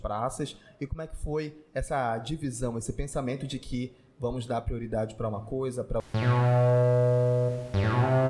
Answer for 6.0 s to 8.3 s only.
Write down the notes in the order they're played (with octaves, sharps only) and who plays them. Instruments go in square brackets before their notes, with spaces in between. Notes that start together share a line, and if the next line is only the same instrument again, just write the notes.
[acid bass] A2
B2
G2
A2
B2
C3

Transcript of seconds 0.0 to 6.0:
praças? E como é que foi essa divisão, esse pensamento de que vamos dar prioridade para uma coisa, para